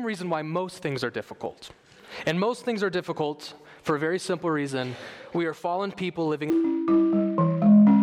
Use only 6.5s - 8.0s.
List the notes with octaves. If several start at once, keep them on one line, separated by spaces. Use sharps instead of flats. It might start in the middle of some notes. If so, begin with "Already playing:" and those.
Already playing: E4
C#4
G3 E4
G3
E3
G#3
C#4